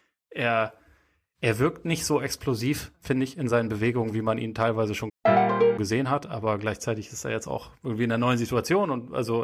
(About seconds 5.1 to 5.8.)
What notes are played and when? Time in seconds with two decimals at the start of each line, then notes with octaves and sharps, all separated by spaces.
5.25 A#2 G3 A#3 E5
5.37 F#5
5.49 C5
5.60 A#4